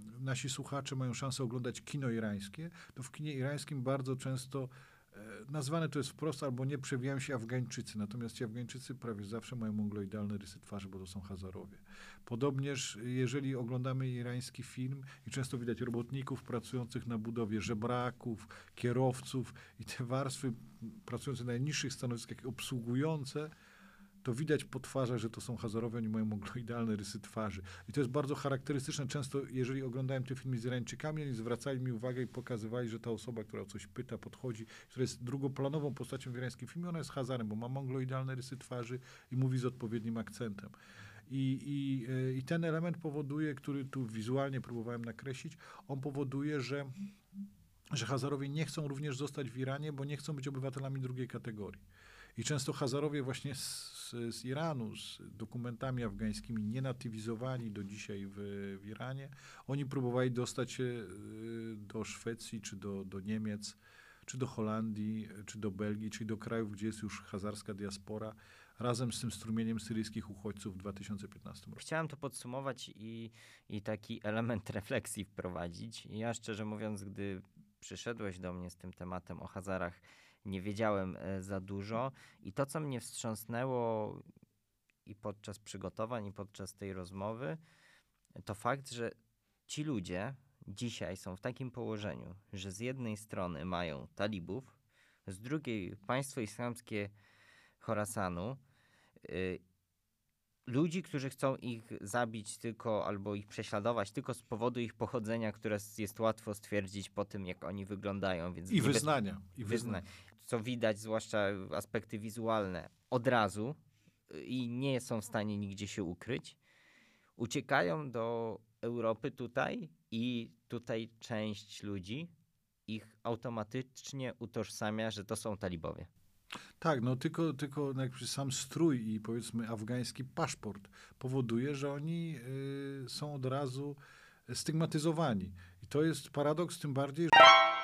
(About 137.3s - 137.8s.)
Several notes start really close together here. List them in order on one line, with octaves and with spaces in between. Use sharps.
A#5 G5 E5 C6 C#6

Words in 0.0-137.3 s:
nasi słuchacze mają szansę oglądać kino irańskie, to w kinie irańskim bardzo często nazwane to jest wprost, albo nie przewijają się Afgańczycy. Natomiast ci Afgańczycy prawie zawsze mają mongoloidalne rysy twarzy, bo to są Hazarowie. Podobnież, jeżeli oglądamy irański film i często widać robotników pracujących na budowie, żebraków, kierowców i te warstwy pracujące na najniższych stanowiskach, obsługujące, to widać po twarzach, że to są Hazarowie, oni mają mongoloidalne rysy twarzy. I to jest bardzo charakterystyczne. Często, jeżeli oglądałem te filmy z Irańczykami, oni zwracali mi uwagę i pokazywali, że ta osoba, która o coś pyta, podchodzi, która jest drugoplanową postacią w irańskim filmie, ona jest Hazarem, bo ma mongoloidalne rysy twarzy i mówi z odpowiednim akcentem. I, i, e, I ten element powoduje, który tu wizualnie próbowałem nakreślić, on powoduje, że, że Hazarowie nie chcą również zostać w Iranie, bo nie chcą być obywatelami drugiej kategorii. I często Hazarowie właśnie z, z Iranu, z dokumentami afgańskimi nienatywizowani do dzisiaj w, w Iranie, oni próbowali dostać się e, do Szwecji czy do, do Niemiec, czy do Holandii, czy do Belgii, czy do krajów, gdzie jest już hazarska diaspora, razem z tym strumieniem syryjskich uchodźców w 2015 roku. Chciałem to podsumować i, i taki element refleksji wprowadzić. Ja szczerze mówiąc, gdy przyszedłeś do mnie z tym tematem o Hazarach, nie wiedziałem e, za dużo. I to, co mnie wstrząsnęło i podczas przygotowań, i podczas tej rozmowy, to fakt, że ci ludzie dzisiaj są w takim położeniu, że z jednej strony mają talibów, z drugiej państwo islamskie Chorasanu, y, ludzi, którzy chcą ich zabić tylko albo ich prześladować tylko z powodu ich pochodzenia, które jest łatwo stwierdzić po tym, jak oni wyglądają. Więc I wyznania. I wyznania. Co widać, zwłaszcza aspekty wizualne, od razu y, i nie są w stanie nigdzie się ukryć. Uciekają do Europy tutaj i tutaj część ludzi ich automatycznie utożsamia, że to są talibowie. Tak, no tylko, tylko sam strój i powiedzmy afgański paszport powoduje, że oni y, są od razu stygmatyzowani. I to jest paradoks tym bardziej,